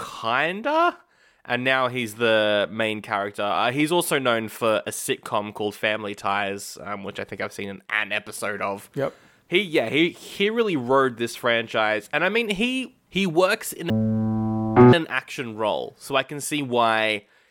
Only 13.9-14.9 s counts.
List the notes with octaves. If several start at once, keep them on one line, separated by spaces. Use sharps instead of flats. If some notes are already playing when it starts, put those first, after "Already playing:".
Already playing: A2
B2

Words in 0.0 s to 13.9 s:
kinda. And now he's the main character. Uh, he's also known for a sitcom called Family Ties, um, which I think I've seen an, an episode of. Yep. He yeah he he really rode this franchise, and I mean he he works in